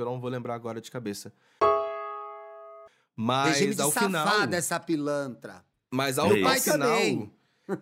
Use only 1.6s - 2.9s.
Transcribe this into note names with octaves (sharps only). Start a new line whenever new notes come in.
G#4 E5 C#6